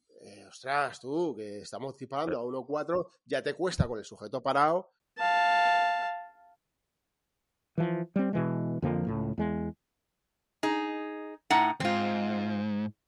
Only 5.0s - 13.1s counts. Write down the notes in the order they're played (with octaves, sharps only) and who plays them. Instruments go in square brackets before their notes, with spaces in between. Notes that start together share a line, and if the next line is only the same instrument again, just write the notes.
[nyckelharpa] F5 A5
[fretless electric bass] E3 F3
G3 C4
B2 E3 G#3
F2 D3 F3 A#3
C#2 A2
E2 G#3
[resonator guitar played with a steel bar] D#4 G#4
A2 D#4 F#5
[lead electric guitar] E2 G#2 [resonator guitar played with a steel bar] C4 F4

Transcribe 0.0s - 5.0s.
eh, ostras, tú, que estamos disparando a 1.4, ya te cuesta con el sujeto parado,